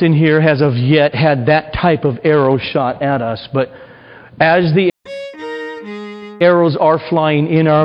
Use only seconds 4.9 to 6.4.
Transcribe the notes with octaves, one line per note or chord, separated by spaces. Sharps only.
C#5
D#4 A#4
G#3 G#4